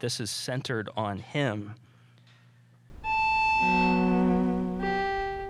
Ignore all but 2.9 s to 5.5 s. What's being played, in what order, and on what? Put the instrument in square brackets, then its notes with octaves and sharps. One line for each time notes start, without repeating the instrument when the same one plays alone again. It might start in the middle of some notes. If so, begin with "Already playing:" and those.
[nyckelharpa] A5
[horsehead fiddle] F#3 B3
[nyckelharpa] G4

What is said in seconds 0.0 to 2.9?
This is centered on Him.